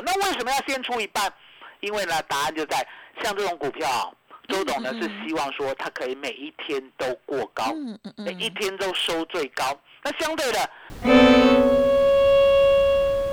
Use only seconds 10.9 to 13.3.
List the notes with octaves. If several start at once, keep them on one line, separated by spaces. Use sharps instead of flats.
B3 C4 A4 D5
C#5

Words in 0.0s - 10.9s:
那为什么要先出一半？因为呢，答案就在像这种股票啊，周董呢是希望说它可以每一天都过高，嗯嗯每一天都收最高。那相对的，